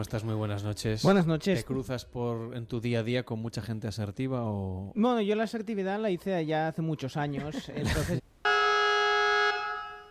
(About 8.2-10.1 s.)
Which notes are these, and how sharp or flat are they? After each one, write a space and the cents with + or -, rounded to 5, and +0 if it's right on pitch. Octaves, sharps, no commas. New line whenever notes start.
G#4 -5 F#5 -35 E6 -30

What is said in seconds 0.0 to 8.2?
estás? Muy buenas noches. Buenas noches. ¿Te cruzas por en tu día a día con mucha gente asertiva o...? Bueno, yo la asertividad la hice ya hace muchos años, entonces